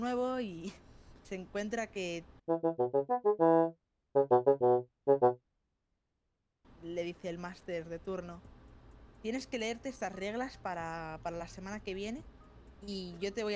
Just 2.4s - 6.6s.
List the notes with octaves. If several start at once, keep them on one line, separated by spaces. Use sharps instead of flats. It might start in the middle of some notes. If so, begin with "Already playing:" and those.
E3
E3
B2
C#3
B3
G#3
E3
C#3
B2
C#3
B2
C#3
B2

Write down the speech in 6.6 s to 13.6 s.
le dice el máster de turno, tienes que leerte estas reglas para, para la semana que viene y yo te voy